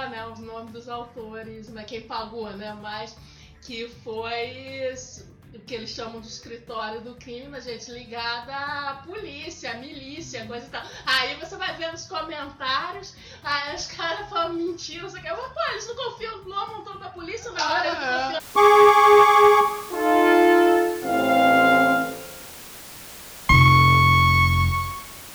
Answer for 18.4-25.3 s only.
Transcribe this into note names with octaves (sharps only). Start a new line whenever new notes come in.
G#4 C#6 D6
D#4 F4 A4
A1 C4 F5
F1 C#6